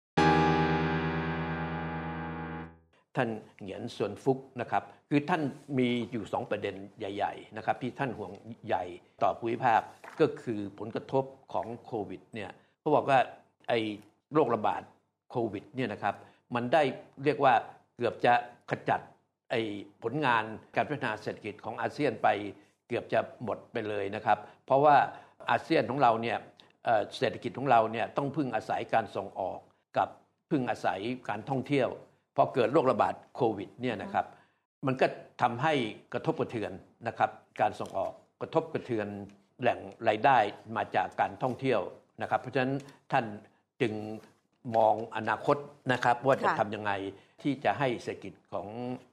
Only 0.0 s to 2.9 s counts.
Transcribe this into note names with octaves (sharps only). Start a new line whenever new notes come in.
E2 D#3 G4 G#5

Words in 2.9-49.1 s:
ท่านเหงียนส่วนฟุกนะครับคือท่าน มีอยู่ 2 ประเด็นใหญ่ ๆ นะครับ ที่ท่านห่วง ใหญ่ต่อภูมิภาคก็คือผลกระทบของโควิดเนี่ยเขาบอกว่าไอ้โรคระบาดโควิดเนี่ยนะครับมันได้เรียกว่าเกือบจะขจัดไอ้ผลงานการพัฒนาเศรษฐกิจของอาเซียนไปเกือบจะหมดไปเลยนะครับ เพราะว่าอาเซียนของเราเนี่ยเอ่อเศรษฐกิจของเราเนี่ยต้องพึ่งอาศัยการส่งออกกับพึ่งอาศัยการท่องเที่ยวพอเกิดโรคระบาดโควิดเนี่ยนะครับมันก็ทำให้กระทบกระเทือนนะครับการส่งออกกระทบกระเทือนแหล่งรายได้มาจากการท่องเที่ยวนะครับ เพราะฉะนั้นท่านจึงมองอนาคตนะครับว่าจะทำยังไงที่จะให้เศรษฐกิจของ